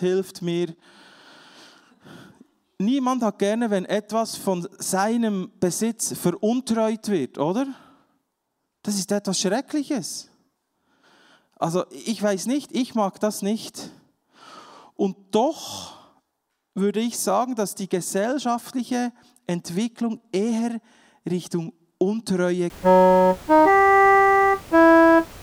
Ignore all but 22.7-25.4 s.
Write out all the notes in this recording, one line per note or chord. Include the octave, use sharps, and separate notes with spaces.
F#3
D#4
G4
E4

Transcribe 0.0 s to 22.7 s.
hilft mir. Niemand hat gerne, wenn etwas von seinem Besitz veruntreut wird, oder? Das ist etwas Schreckliches. Also ich weiß nicht, ich mag das nicht. Und doch würde ich sagen, dass die gesellschaftliche Entwicklung eher Richtung Untreue